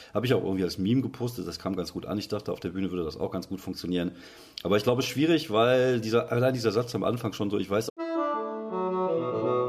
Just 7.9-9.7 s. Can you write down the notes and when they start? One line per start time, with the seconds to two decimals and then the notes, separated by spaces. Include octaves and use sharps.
7.98 E4
8.17 D4
8.34 A3
8.71 F#3
8.89 F#3
9.07 E3
9.19 B2
9.31 A2
9.43 B2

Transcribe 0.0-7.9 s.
Habe ich auch irgendwie als Meme gepostet. Das kam ganz gut an. Ich dachte, auf der Bühne würde das auch ganz gut funktionieren. Aber ich glaube, schwierig, weil dieser, allein dieser Satz am Anfang schon so, ich weiß